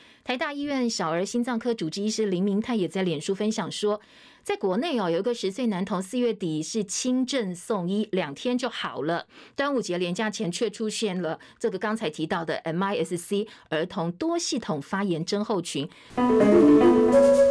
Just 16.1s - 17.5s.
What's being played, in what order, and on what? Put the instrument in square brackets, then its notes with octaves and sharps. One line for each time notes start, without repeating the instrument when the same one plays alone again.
[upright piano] B3
A3
[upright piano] G#3 [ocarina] C#4
[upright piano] A3 [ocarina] F4
[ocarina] D4
[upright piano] A3
[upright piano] B3 [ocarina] F4
[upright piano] A3
[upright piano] B3 [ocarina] C#5
[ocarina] C#5
C#5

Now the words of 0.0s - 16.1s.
台大医院小儿心脏科主治医师林明泰也在脸书分享说，在国内哦，有一个十岁男童四月底是轻症送医，两天就好了。端午节连假前却出现了这个刚才提到的 MIS-C 儿童多系统发炎症候群，